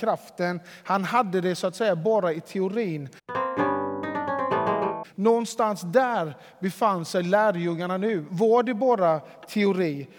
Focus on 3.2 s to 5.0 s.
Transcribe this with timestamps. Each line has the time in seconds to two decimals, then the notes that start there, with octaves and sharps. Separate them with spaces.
3.29 B3
3.35 A#3 C4
3.57 G2 D3 G3 B3 C#4
4.03 D#4
4.15 D4
4.27 C#4
4.39 C4
4.51 A2 E3 G3 A3 B3
4.66 G#3 A#3
4.82 G3 A3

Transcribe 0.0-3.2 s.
kraften. Han hade det så att säga bara i teorin.